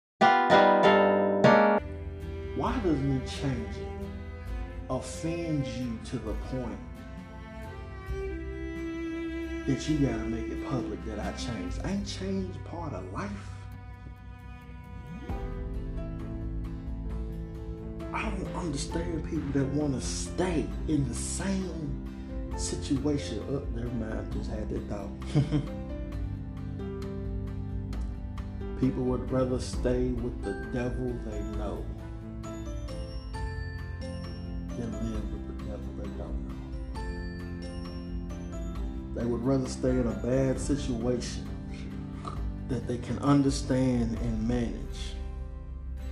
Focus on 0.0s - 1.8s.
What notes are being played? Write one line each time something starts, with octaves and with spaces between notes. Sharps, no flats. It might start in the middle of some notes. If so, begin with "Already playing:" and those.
B3 F4 G4
G3 B3 D#4 F4
G2 D#4 A4 F5
G#3 A#3 C#4 D4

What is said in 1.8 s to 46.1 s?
why does me changing offend you to the point that you gotta make it public that I changed? Ain't change part of life? I don't understand people that want to stay in the same situation. Up oh, their mind just had that thought. people would rather stay with the devil they know than live with the devil they don't know. They would rather stay in a bad situation that they can understand and manage,